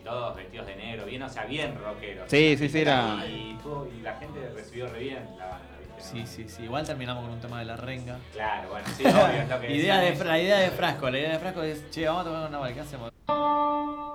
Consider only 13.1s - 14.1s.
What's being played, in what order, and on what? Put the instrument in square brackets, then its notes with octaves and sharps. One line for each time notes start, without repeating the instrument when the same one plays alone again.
[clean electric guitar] D4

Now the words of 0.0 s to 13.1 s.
todos vestidos de negro, bien, o sea, bien rockeros. Sí, sí, sí, era- Y, estuvo- y la gente recibió re bien la banda. Sí, sí, sí. Igual terminamos con un tema de la renga. Claro, bueno, sí, obvio, es lo que Idea de, la idea de Frasco, la idea de Frasco es, che, vamos a tocar una bala, ¿qué hacemos?